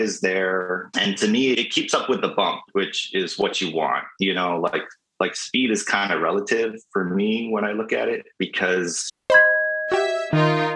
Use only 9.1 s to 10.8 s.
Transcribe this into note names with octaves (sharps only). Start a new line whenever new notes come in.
C5 D#5 B5 G#6
F#4 G4 E5
D#3 D#4 F4 A#4